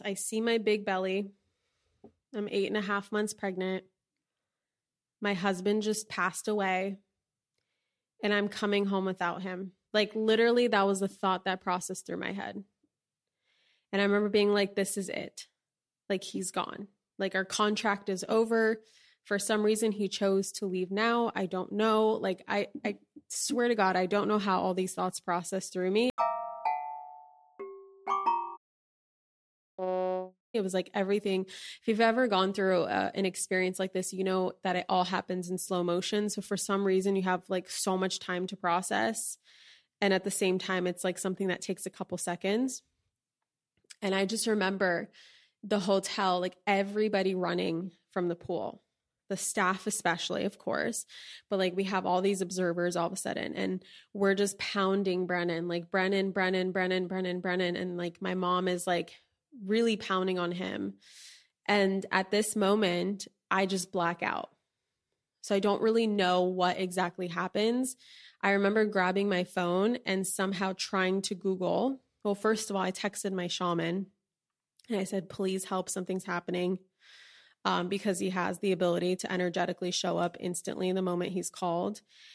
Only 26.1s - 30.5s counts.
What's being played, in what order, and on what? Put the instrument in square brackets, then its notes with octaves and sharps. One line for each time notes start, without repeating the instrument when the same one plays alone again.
[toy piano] E5 F5 G#5 A#5 D6 E6
F#5 G#5 A5
G4
G4 G5 G#5 B5 C#6 D6
F4 A#5 C#6
[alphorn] F#3